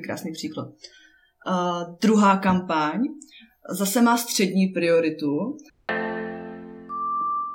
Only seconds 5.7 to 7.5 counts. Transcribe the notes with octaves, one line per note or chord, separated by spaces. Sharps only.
F2 A3 C4
D6